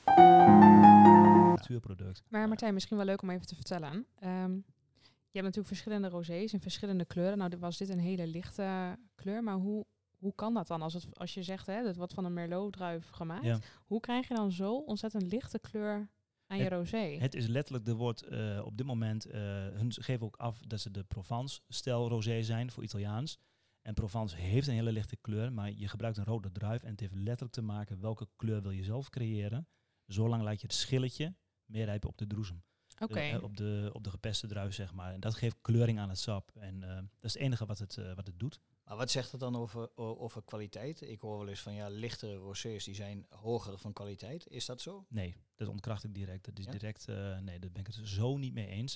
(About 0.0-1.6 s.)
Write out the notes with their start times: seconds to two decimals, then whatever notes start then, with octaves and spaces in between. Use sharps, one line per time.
0.08 G5
0.17 F3 F#5
0.39 G5
0.47 G#2
0.62 A5
0.76 G#2
0.83 G#5
1.05 F3 A#5
1.14 A5
1.25 A#5
1.35 F3